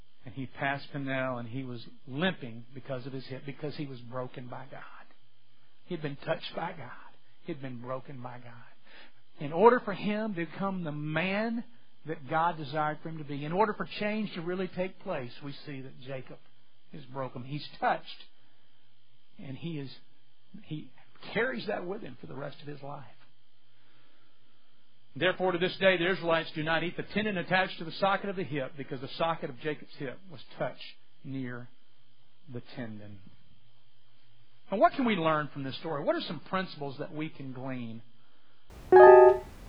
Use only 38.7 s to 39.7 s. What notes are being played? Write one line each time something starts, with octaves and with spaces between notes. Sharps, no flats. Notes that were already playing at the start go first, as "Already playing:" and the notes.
F#4 G4 D#5 G#5 A5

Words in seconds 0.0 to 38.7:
and he passed Peniel and he was limping because of his hip, because he was broken by God. He had been touched by God. He had been broken by God. In order for him to become the man that God desired for him to be, in order for change to really take place, we see that Jacob is broken. He's touched, and he is he carries that with him for the rest of his life. Therefore, to this day, the Israelites do not eat the tendon attached to the socket of the hip because the socket of Jacob's hip was touched near the tendon. And what can we learn from this story? What are some principles that we can glean?